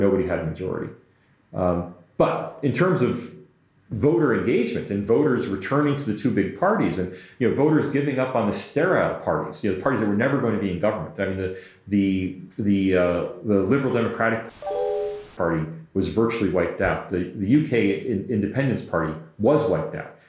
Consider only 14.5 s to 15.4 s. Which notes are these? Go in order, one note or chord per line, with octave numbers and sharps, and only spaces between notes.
G#4 B4 D5 G5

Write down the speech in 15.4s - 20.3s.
party was virtually wiped out. The the uk independence party was wiped out.